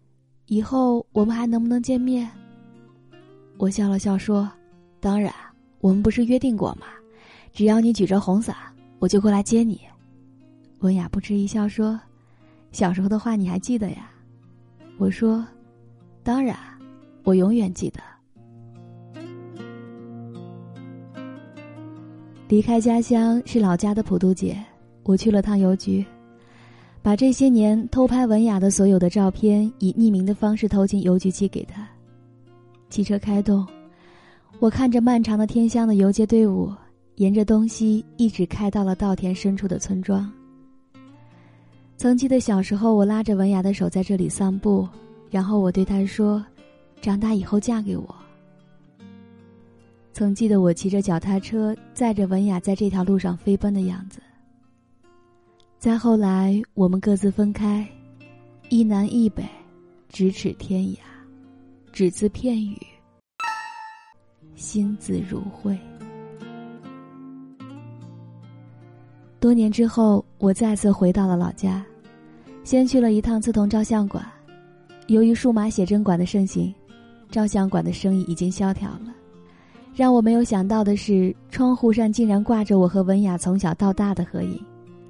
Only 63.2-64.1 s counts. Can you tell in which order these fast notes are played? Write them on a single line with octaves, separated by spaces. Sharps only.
E6 A#5 A5